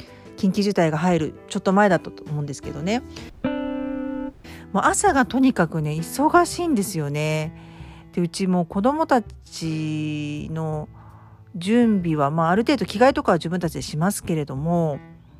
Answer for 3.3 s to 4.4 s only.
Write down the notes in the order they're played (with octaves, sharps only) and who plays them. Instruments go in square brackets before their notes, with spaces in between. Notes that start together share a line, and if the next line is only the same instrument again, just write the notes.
[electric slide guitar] C4 D4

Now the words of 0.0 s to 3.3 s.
緊急事態が入るちょっと前だったと思うんですけどね